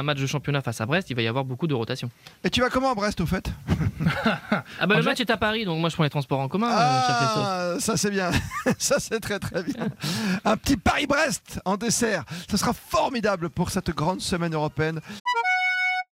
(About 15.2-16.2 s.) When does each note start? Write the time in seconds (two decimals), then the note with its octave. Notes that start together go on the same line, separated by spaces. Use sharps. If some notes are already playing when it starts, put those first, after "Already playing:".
15.26 B5
15.35 A#4
15.44 F#5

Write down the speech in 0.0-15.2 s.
match de championnat face à Brest, il va y avoir beaucoup de rotation. Et tu vas comment à Brest au fait Ah bah le match est à Paris, donc moi je prends les transports en commun. Ah, ça c'est bien, ça c'est très très bien. Un petit Paris-Brest en dessert, ça sera formidable pour cette grande semaine européenne,